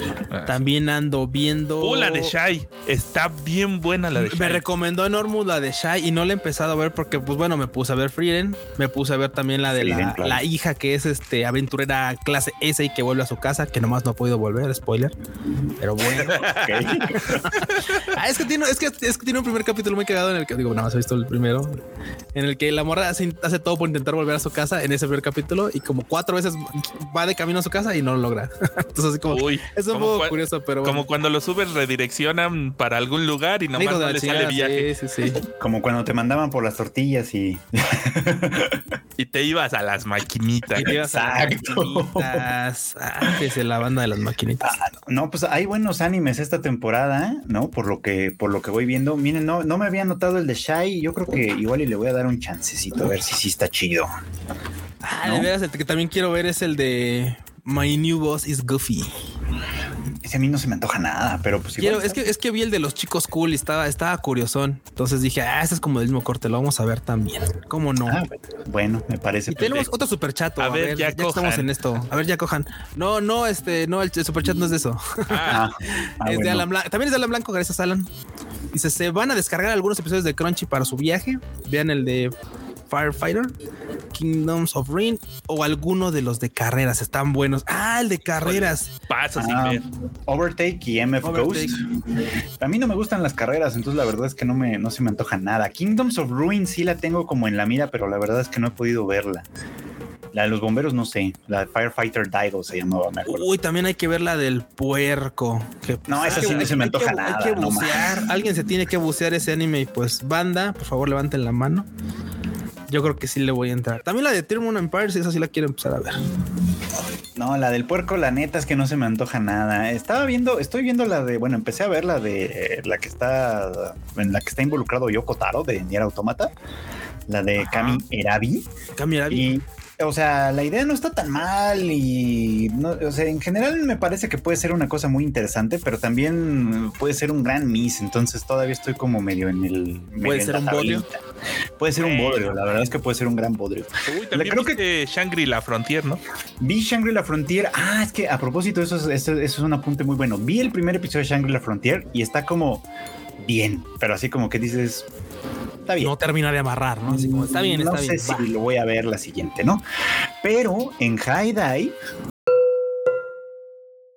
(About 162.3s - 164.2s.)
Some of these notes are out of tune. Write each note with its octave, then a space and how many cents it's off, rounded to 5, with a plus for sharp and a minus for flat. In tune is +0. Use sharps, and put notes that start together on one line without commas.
B4 +20
B4 +40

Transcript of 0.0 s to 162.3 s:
También ando viendo. Oh, la de Shai. Está bien buena la de Shai. Me recomendó Enormous la de Shai y no la he empezado a ver porque, pues bueno, me puse a ver Frieden. Me puse a ver también la de la, hija que es este aventurera clase S y que vuelve a su casa, que nomás no ha podido volver. Spoiler. Pero bueno. ah, es que tiene, es que, es que tiene un primer capítulo muy cagado en el que digo, nada más he visto el primero, en el que la morra hace, hace todo por intentar volver a su casa en ese primer capítulo y como cuatro veces va de camino a su casa y no lo logra. Entonces, así como es un poco curioso, pero como cuando los Uber redireccionan para algún lugar y nomás no le sale viaje. Sí, sí, sí. Como cuando te mandaban por las tortillas y y te ibas a las maquinitas. Exacto. Ah, que es la banda de las maquinitas. Ah, no, pues hay buenos animes esta temporada, ¿no? Por lo que por lo que voy viendo. Miren, no, no me había notado el de Shy. Yo creo que igual y le voy a dar un chancecito a ver si sí está chido. Ah, de veras, el que también quiero ver es el de My New Boss is Goofy. Ese a mí no se me antoja nada, pero pues quiero, es que es que vi el de los chicos cool y estaba, estaba curiosón. Entonces dije, ah, este es como del mismo corte, lo vamos a ver también. ¿Cómo no? Ah, bueno, me parece. Y tenemos otro super chat. A, ver, ya, estamos en esto. A ver, ya cojan. No, no, este, no, el, super chat no es de eso. Ah. Ah, es de Alan Blanco. También es de Alan Blanco, gracias Alan. Dice, se van a descargar algunos episodios de Crunchy para su viaje. Vean el de Firefighter, Kingdoms of Rain o alguno de los de carreras. Están buenos. Ah, el de carreras. Pasa sin ah, ver. Overtake y MF Ghost. A mí no me gustan las carreras, entonces la verdad es que no, me, no se me antoja nada. Kingdoms of Ruin sí la tengo como en la mira, pero la verdad es que no he podido verla. La de los bomberos no sé. La de Firefighter Daigo se llamaba, me acuerdo. Uy, también hay que ver la del puerco. no, esa sí no se me antoja nada. Hay que bucear. Alguien se tiene que bucear ese anime y pues banda, por favor levanten la mano. Yo creo que sí le voy a entrar. También la de Thermon Empire, si esa sí la quiero empezar a ver. No, la del puerco, la neta es que no se me antoja nada. Estaba viendo, estoy viendo la de, bueno, empecé a ver la de la que está, en la que está involucrado Yoko Taro de Nier Automata, la de Kami Erabi. Kami Erabi. Y o sea, la idea no está tan mal y, no, o sea, en general me parece que puede ser una cosa muy interesante, pero también puede ser un gran miss. Entonces todavía estoy como medio en el. Puede ser un bodrio. Puede ser un bodrio. La verdad es que puede ser un gran bodrio. Uy, también creo que Shangri-La Frontier, ¿no? Vi Shangri-La Frontier. Ah, es que a propósito, eso es, eso, es un apunte muy bueno. Vi el primer episodio de Shangri-La Frontier y está como bien, pero así como que dices, no termina de amarrar, ¿no? Así como está bien, no sé si lo voy a ver la siguiente, ¿no? Pero en High Dive,